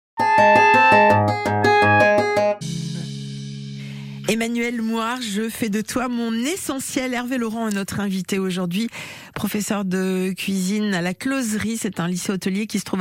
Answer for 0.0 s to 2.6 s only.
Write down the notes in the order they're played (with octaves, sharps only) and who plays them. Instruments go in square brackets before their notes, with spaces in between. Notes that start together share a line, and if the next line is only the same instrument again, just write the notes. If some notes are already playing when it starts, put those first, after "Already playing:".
[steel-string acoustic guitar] G#4 [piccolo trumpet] A5
[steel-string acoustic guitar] G#3
G#4
C4
G#3
G#2
G#4
G#2
[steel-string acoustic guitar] G#4 [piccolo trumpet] G#5
[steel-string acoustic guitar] G#2
G#3
G#4
G#3